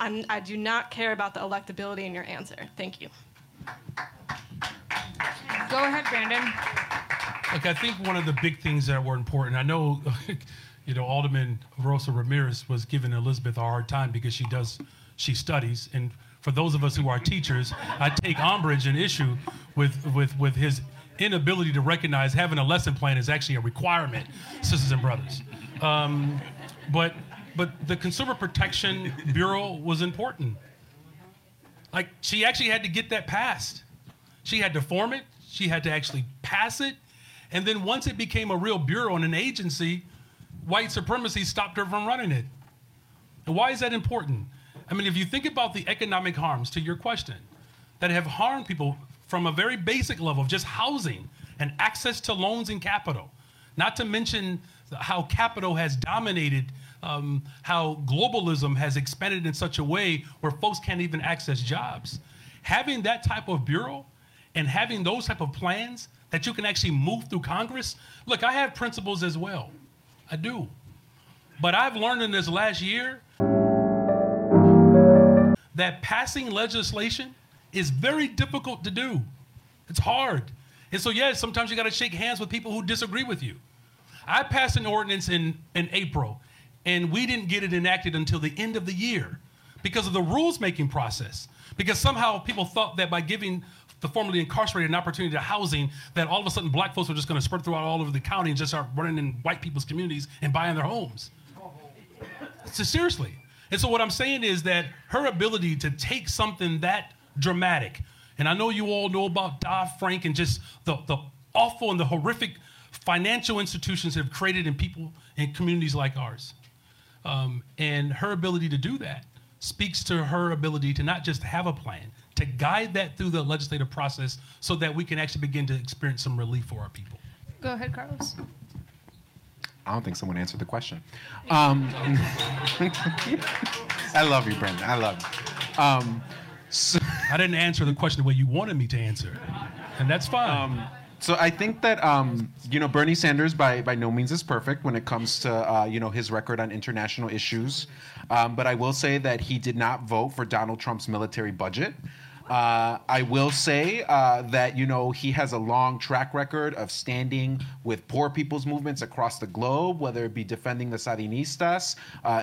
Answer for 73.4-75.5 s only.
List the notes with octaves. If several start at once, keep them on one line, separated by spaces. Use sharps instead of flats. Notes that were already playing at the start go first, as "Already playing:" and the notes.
Already playing: A#1 A2 G3 C#4 E5
D5
G2 E3 A#3
C#5
D5
D5